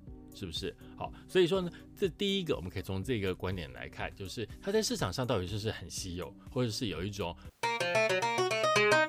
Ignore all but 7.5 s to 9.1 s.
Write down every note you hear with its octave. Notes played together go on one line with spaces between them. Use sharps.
A#3
F3
A3
F#3
A#3
F#4
A3
D#5
G#3
D#4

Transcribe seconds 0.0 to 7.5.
是不是？好，所以说呢，这第一个我们可以从这个观点来看，就是它在市场上到底是不是很稀有，或者是有一种